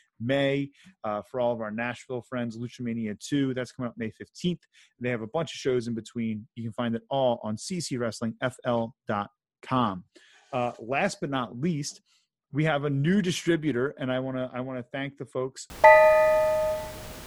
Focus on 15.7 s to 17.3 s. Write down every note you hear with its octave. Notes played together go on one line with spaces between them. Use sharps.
D#5 A5 B6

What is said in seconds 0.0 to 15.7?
May uh, for all of our Nashville friends. Luchamania 2, that's coming up May 15th. They have a bunch of shows in between. You can find it all on ccwrestlingfl.com. Uh, last but not least, we have a new distributor, and I want to I want to thank the folks